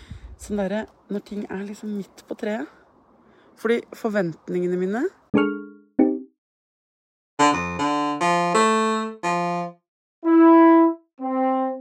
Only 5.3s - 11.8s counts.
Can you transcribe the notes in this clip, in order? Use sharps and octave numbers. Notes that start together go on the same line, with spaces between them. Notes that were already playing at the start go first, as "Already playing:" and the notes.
G#3 D4 G#4 A4 C#6 F6
C4 D#4 G4
D3
F2
D3
F3
A3
F3
E4
C4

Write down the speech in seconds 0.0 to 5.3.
Sånn derre når ting er liksom midt på treet. Fordi forventningene mine